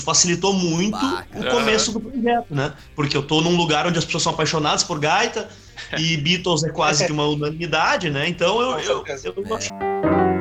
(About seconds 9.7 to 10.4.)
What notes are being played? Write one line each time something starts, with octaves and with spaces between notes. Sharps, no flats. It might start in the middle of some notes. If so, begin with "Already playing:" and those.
Already playing: G2
G4
F#2 E3 D#4
G4
F#4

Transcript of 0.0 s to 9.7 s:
facilitou muito o começo do projeto, né? Porque eu tô num lugar onde as pessoas são apaixonadas por gaita e Beatles é quase que uma unanimidade, né? Então eu, eu, eu, eu acho